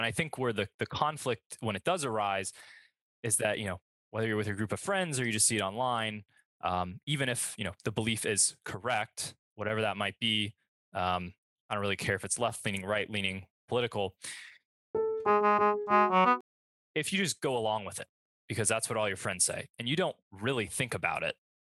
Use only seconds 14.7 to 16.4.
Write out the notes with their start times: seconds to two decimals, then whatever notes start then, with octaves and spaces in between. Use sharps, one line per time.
14.95 A4
15.26 G#3 G#4
15.43 G#3
15.59 G#3 G#4
15.89 G#3 F#4
16.11 F#3
16.25 B3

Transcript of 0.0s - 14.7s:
And I think where the the conflict when it does arise is that you know whether you're with your group of friends or you just see it online, um, even if you know the belief is correct, whatever that might be, um, I don't really care if it's left leaning, right leaning, political.